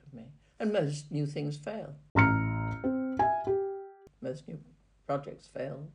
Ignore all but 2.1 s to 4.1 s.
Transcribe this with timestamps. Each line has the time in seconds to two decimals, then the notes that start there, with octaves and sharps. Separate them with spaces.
2.15 A1 A#5 F6 C#7
2.84 C4
3.19 E5 G#5
3.47 G4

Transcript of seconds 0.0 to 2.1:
of me. And most new things fail.